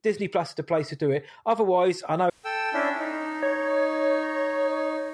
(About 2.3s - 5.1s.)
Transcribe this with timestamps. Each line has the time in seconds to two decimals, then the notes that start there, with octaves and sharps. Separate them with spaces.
2.45 A4 G5 E6
2.73 C#4 D4 E4
2.99 D#4
3.43 C#5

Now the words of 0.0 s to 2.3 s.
Disney Plus is the place to do it. Otherwise, I know